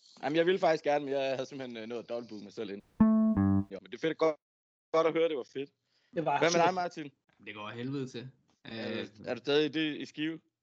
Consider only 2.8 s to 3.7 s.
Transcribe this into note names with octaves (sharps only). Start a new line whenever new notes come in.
A3
G2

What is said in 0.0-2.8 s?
Jamen, jeg ville faktisk gerne, men jeg havde simpelthen øh, noget dobbeltbook mig selv ind.